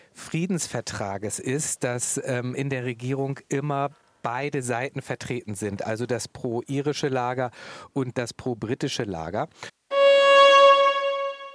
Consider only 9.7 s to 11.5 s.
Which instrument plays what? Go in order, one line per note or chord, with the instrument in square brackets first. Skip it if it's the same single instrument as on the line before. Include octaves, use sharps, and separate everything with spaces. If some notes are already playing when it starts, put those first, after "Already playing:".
[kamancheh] C#5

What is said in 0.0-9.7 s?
Friedensvertrages ist, dass ähm, in der Regierung immer beide Seiten vertreten sind, also das pro-irische Lager und das pro-britische Lager.